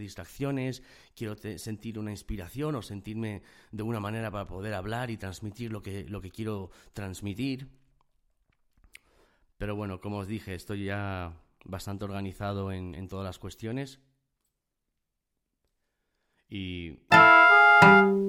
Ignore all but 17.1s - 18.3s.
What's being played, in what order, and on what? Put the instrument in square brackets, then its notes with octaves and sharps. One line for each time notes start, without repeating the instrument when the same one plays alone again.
[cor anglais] E4 [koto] A4 A5 [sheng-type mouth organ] F5
[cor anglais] G#4
[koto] G3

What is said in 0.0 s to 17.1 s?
distracciones, quiero sentir una inspiración o sentirme de una manera para poder hablar y transmitir lo que, lo que quiero transmitir. Pero bueno, como os dije, estoy ya bastante organizado en, todas las cuestiones. Y,